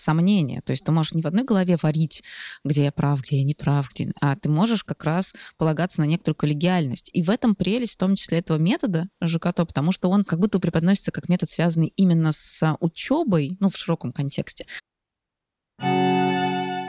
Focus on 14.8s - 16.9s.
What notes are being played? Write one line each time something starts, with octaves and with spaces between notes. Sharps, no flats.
C#3 F#3 F#5 A5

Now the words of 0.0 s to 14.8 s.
сомнения. То есть ты можешь не в одной голове варить, где я прав, где я не прав, где... а ты можешь как раз полагаться на некоторую коллегиальность. И в этом прелесть, в том числе этого метода ЖКТ, потому что он как будто преподносится как метод, связанный именно с учебой, ну, в широком контексте.